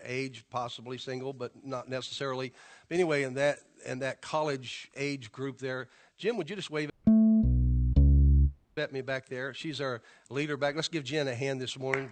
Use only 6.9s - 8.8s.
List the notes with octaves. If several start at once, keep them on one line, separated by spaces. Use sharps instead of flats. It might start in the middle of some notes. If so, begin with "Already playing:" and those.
A3
B1
C#2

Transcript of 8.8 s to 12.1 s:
at me back there? She's our leader back. Let's give Jen a hand this morning.